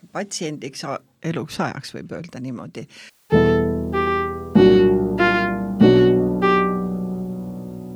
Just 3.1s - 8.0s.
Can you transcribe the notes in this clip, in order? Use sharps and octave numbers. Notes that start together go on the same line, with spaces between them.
E2 B2 G3 B3 E4 A4
G4
C2 A#2 F#3 A#3 D4 F#4
F4
B1 B2 F#3 B3 D4 F#4
G4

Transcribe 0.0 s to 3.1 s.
patsiendiks eluks ajaks, võib öelda niimoodi,